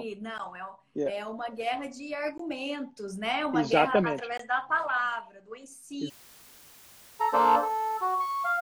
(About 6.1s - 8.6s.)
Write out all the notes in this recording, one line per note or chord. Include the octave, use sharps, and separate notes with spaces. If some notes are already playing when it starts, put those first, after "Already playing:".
A4 A#5
A#3 D4 A4 C5
A4
F#4
C#6
F5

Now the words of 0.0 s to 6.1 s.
de não, é, yeah. é uma guerra de argumentos, né? Uma Exatamente. guerra através da palavra, do ensino.